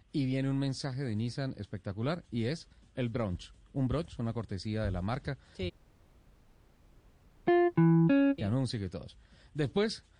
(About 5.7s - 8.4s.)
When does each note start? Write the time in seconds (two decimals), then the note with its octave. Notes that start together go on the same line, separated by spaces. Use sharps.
7.48 F4
7.77 E3
8.09 C#4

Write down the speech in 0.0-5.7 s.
y viene un mensaje de Nissan espectacular y es el brunch. Un brunch, una cortesía de la marca, Sí.